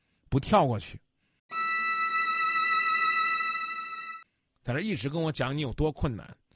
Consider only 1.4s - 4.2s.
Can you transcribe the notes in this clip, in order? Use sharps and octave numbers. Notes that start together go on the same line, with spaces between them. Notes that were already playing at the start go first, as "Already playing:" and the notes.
E6 B6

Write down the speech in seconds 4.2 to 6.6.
在这一直跟我讲你有多困难，